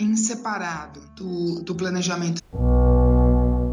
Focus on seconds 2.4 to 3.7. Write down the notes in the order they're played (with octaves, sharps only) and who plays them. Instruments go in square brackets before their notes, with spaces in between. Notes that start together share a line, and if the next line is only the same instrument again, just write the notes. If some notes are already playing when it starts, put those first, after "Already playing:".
[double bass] B1